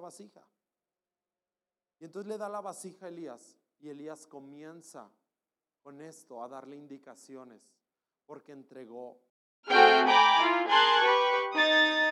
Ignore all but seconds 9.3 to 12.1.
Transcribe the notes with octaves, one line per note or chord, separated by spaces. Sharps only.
A3 C4 F#4 G#4 G5 F6
G5 G#5 A#5 B5 D6
E4 F4
G#4 A#4 A5 C6 F#6 G#6
G4 B4 C#6
D#4 D#6 A6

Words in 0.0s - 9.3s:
vasija. Y entonces le da la vasija a Elías y Elías comienza con esto a darle indicaciones porque entregó